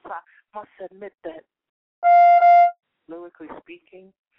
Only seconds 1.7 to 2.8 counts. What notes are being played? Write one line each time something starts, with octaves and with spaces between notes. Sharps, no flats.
F5
F5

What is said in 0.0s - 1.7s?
I must admit that,